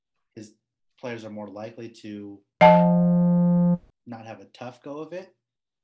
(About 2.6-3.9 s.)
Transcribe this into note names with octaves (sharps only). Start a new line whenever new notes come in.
F3 D#5 F#5 A5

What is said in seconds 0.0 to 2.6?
his players are more likely to